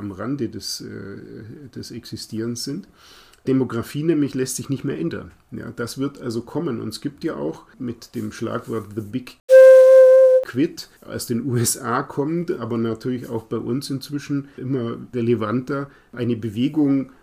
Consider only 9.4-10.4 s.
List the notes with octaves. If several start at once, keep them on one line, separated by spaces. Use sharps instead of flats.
C5